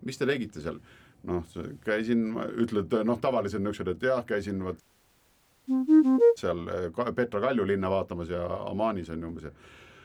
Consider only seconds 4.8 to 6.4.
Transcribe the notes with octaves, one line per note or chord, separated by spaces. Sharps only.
C4
D#4
C4
A#4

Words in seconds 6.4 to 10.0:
seal äh, Petra Kalju linna vaatamas ja Amaanis on ju umbes ja